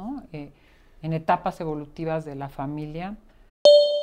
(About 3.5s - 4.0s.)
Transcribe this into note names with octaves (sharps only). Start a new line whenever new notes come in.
D5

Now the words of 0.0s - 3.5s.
eh, en etapas evolutivas de la familia,